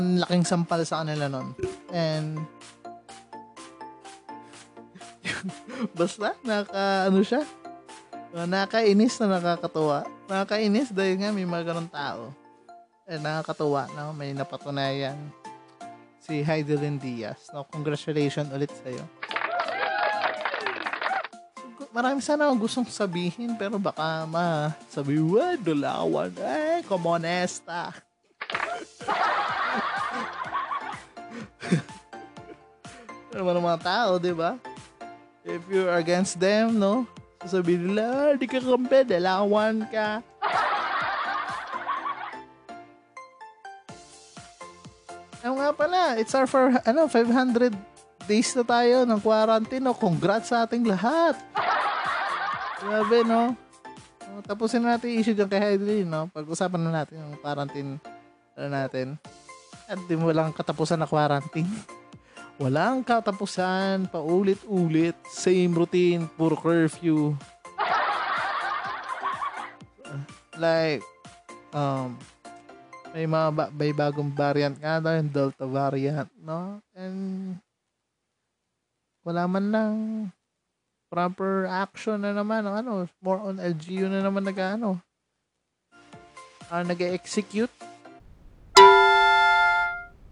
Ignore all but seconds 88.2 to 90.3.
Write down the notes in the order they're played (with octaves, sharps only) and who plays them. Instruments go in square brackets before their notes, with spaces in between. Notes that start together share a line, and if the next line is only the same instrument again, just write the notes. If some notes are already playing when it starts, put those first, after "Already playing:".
[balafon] G4 [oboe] F5 [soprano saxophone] A5 [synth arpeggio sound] B5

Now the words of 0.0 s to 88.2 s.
laking sampal sa kanila nun. And, basta, naka, ano siya, nakainis na nakakatuwa. Nakakainis dahil nga may mga ganun tao. And nakakatuwa, no? May napatunayan si Heidelin Diaz. No? Congratulations ulit sa'yo. Marami sana akong gustong sabihin pero baka ma sabi, what, dulawan, eh, komonesta. ano man mga tao, di ba? If you're against them, no? Sasabihin nila, di ka kampe, dalawan ka. Ano nga pala, it's our for, ano, 500 days na tayo ng quarantine. No? Congrats sa ating lahat. Grabe, no? Uh, tapusin na natin issue dyan kay Heidley, no? Pag-usapan na natin yung quarantine ano natin. At di mo lang katapusan na quarantine. Walang katapusan, paulit-ulit, same routine, puro curfew. like, um, may mga ba- may bagong variant nga daw, yung Delta variant, no? And, wala man lang proper action na naman ano, more on LGU na naman nag-ano. Uh, nag-execute.